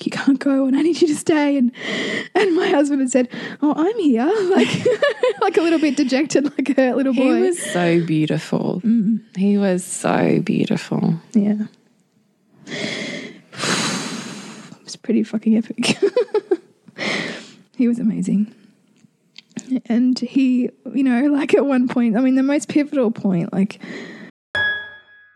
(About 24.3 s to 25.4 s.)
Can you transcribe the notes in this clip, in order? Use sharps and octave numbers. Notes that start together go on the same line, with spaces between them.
G#6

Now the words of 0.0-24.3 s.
you can't go and I need you to stay and and my husband had said, Oh, I'm here. Like like a little bit dejected, like a little boy. He was so beautiful. Mm. He was so beautiful. Yeah. It's pretty fucking epic. he was amazing. And he, you know, like at one point, I mean, the most pivotal point, like,